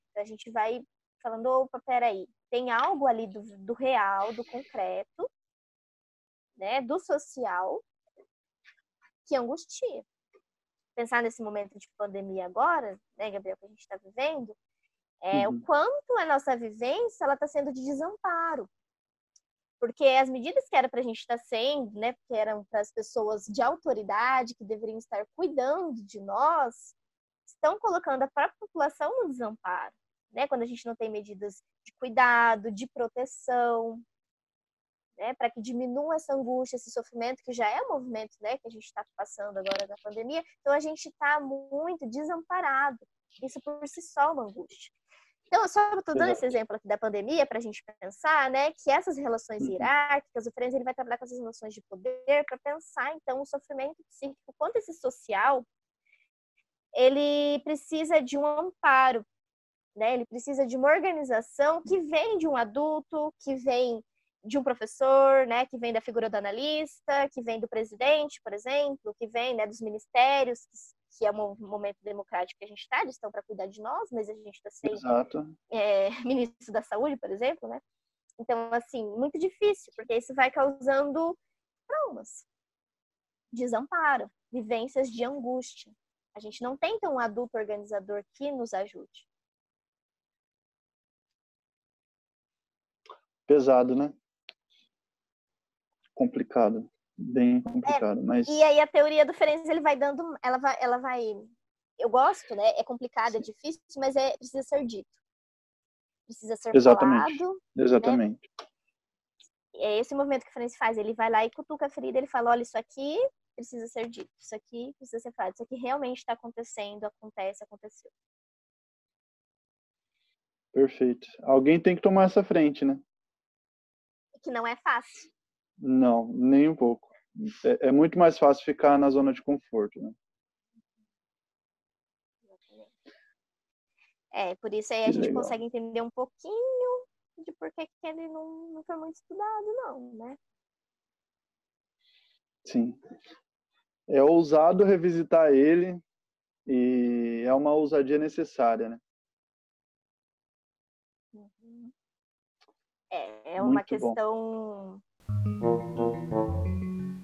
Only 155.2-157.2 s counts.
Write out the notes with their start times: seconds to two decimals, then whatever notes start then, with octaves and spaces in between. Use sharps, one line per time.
155.29 G#2
155.46 G#3
155.63 A#2 E3
155.80 E3
155.97 A#2 B3
156.14 E3
156.31 A2 C#3
156.48 F2
156.65 F#3
156.82 F#3
156.99 C#3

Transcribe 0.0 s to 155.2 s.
Então a gente vai falando, opa, peraí, tem algo ali do, do real, do concreto, né, do social, que angustia pensar nesse momento de pandemia agora, né, Gabriel, que a gente está vivendo, é uhum. o quanto a nossa vivência ela está sendo de desamparo. Porque as medidas que era para a gente estar tá sendo, né, que eram para as pessoas de autoridade que deveriam estar cuidando de nós, estão colocando a própria população no desamparo, né? Quando a gente não tem medidas de cuidado, de proteção, né, para que diminua essa angústia, esse sofrimento, que já é um movimento né, que a gente está passando agora da pandemia. Então, a gente está muito desamparado. Isso por si só é uma angústia. Então, só estou dando esse exemplo aqui da pandemia para a gente pensar né, que essas relações uhum. hierárquicas, o Ferenc ele vai trabalhar com essas relações de poder para pensar, então, o sofrimento psíquico, quanto esse social, ele precisa de um amparo, né? ele precisa de uma organização que vem de um adulto, que vem de um professor, né, que vem da figura do analista, que vem do presidente, por exemplo, que vem né, dos ministérios, que, que é um momento democrático que a gente está, eles estão para cuidar de nós, mas a gente está sem é, ministro da saúde, por exemplo, né? Então, assim, muito difícil, porque isso vai causando traumas, desamparo, vivências de angústia. A gente não tem então um adulto organizador que nos ajude. Pesado, né? Complicado, bem complicado, é, mas e aí a teoria do Ferenc ele vai dando, ela vai, ela vai, eu gosto, né? É complicado, é difícil, mas é precisa ser dito, precisa ser Exatamente. falado. Né? Exatamente. Né? É esse movimento que o Ferenc faz, ele vai lá e cutuca a ferida, ele fala, olha isso aqui precisa ser dito, isso aqui precisa ser falado, isso aqui realmente está acontecendo, acontece, aconteceu. Perfeito. Alguém tem que tomar essa frente, né? Que não é fácil. Não, nem um pouco. É, é muito mais fácil ficar na zona de conforto, né? É, por isso aí a gente Legal. consegue entender um pouquinho de por que ele não, não foi muito estudado, não, né? Sim. É ousado revisitar ele e é uma ousadia necessária, né? Uhum. É, é uma Muito questão bom.